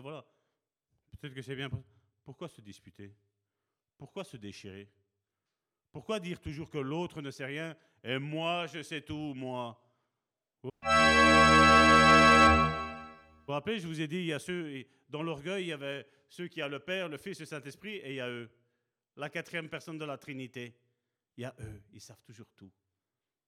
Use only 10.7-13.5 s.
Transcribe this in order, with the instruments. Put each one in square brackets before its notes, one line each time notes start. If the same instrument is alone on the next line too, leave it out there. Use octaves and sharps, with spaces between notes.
[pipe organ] D#2 C#5 E5 G5 E6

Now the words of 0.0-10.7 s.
voilà, peut-être que c'est bien. Pourquoi se disputer? Pourquoi se déchirer? Pourquoi dire toujours que l'autre ne sait rien et moi je sais tout, moi? Vous